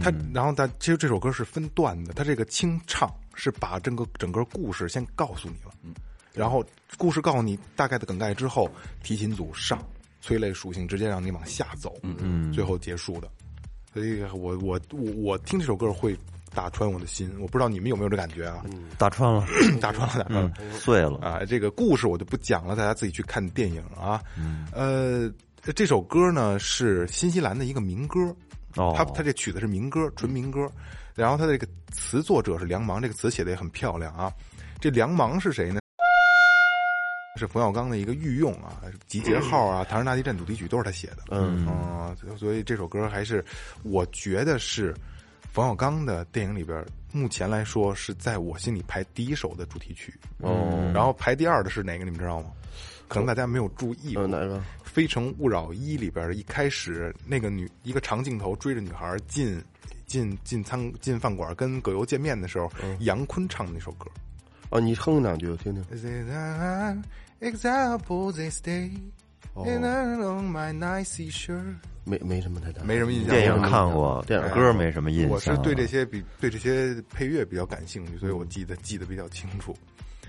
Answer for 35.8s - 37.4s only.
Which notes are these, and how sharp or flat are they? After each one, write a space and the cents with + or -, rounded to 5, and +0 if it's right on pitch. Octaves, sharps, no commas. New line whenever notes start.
F5 +35